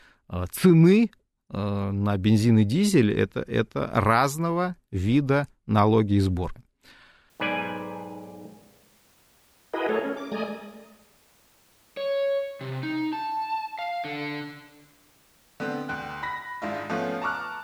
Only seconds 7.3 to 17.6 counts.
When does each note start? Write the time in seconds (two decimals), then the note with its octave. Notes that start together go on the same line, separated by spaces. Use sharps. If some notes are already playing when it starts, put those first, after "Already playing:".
7.40 B1 G#2 B4 D5 G#5
9.74 E4 F#4 G#4 A#4 B4 D#5
9.89 A3 G#4 A4 C#5
10.04 C#4
10.17 D6
10.32 G#3 A3 D5 G#5 A#5 D#6
11.97 C#5
12.61 C3
12.83 D#4
13.13 A5
13.79 F5
14.05 D3
15.60 D3 B3 C4
15.89 D2 G5 F#6
16.23 B5 A#6 B6
16.62 G#1 G#2 D4 E4 F4
16.90 F3 A3 B3 C#4 F4
17.22 A5 A#5 C#6 D6 F6 F#6